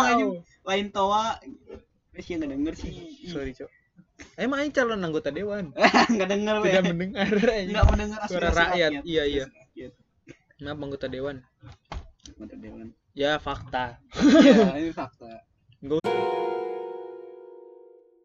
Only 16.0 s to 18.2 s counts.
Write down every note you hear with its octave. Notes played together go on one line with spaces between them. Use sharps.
F4 F#4 G#4 A#4 B4